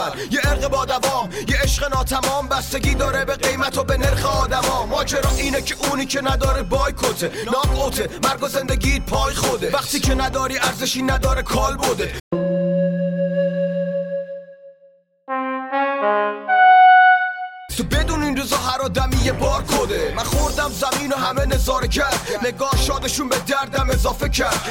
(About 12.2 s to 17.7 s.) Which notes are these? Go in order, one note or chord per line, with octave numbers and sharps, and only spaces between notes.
F3 C#5
C4
C#4
G#3
F#5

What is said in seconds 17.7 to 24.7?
تو بدون این روزا هر آدمی یه بار کده. من خوردم زمین و همه نظاره کرد نگاه شادشون به دردم اضافه کرد.